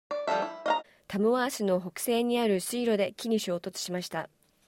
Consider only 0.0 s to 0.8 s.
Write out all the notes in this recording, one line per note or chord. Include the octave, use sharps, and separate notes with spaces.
D5
F3 G3 E4 A4 E5
E4
D#5 F5 A#5